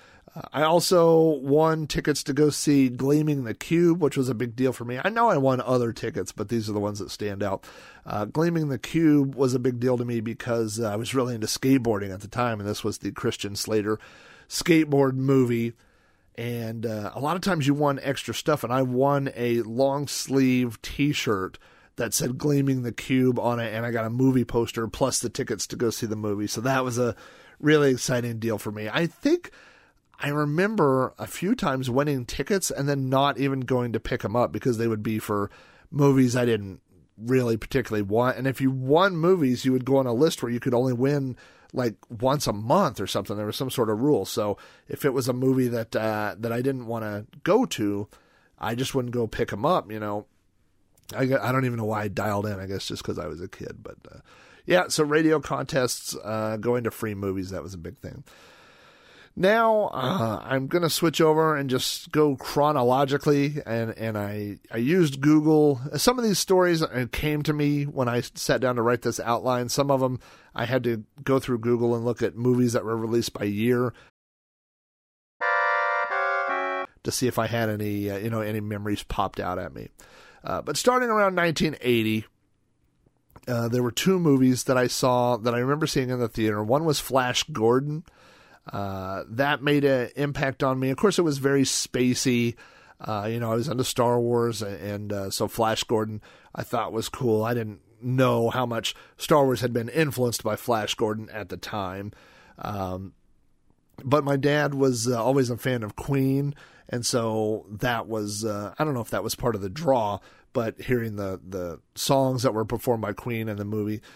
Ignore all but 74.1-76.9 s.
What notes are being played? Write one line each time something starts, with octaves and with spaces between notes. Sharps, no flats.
B4 C5 D5 F5 A#5
G4 C5 C#5 F5 F#5
C#4 F#4 E5 G5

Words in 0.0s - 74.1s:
Uh, I also won tickets to go see Gleaming the Cube, which was a big deal for me. I know I won other tickets, but these are the ones that stand out. Uh, Gleaming the Cube was a big deal to me because uh, I was really into skateboarding at the time, and this was the Christian Slater skateboard movie. And uh, a lot of times you won extra stuff, and I won a long sleeve t shirt that said Gleaming the Cube on it, and I got a movie poster plus the tickets to go see the movie. So that was a really exciting deal for me. I think I remember a few times winning tickets and then not even going to pick them up because they would be for movies I didn't really particularly want. And if you won movies, you would go on a list where you could only win like once a month or something. There was some sort of rule. So if it was a movie that uh, that I didn't want to go to, I just wouldn't go pick them up. You know, I I don't even know why I dialed in. I guess just because I was a kid. But uh, yeah, so radio contests, uh, going to free movies, that was a big thing. Now uh, I'm going to switch over and just go chronologically, and and I I used Google. Some of these stories came to me when I sat down to write this outline. Some of them I had to go through Google and look at movies that were released by year